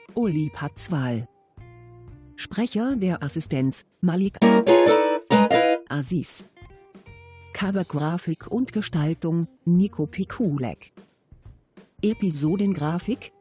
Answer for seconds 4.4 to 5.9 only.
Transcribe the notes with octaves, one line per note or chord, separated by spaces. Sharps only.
G3 A#3 C#4 E4 A#4 D#5
D#4 F4 G#4 A4 B4 C#5
D#4 E4 A4 B4 D5
G2 E3 G#3 B4 D#5 A#5
E4 B4 D5 D#5 F5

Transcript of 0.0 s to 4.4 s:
Uli Patzwal. Sprecher der Assistenz, Malik